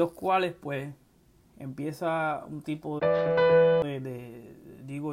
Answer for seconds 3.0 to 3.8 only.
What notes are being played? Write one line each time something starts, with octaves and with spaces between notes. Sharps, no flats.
E3 D5
E3
B4
E3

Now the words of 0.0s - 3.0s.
los cuales pues empieza un tipo